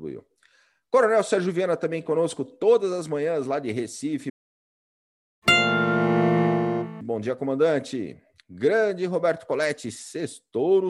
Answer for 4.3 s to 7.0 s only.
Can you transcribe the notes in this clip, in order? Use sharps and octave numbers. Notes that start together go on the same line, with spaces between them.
A#2 E3 A3 F4 F5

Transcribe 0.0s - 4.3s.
Buiu. Coronel Sérgio Viana também conosco todas as manhãs lá de Recife.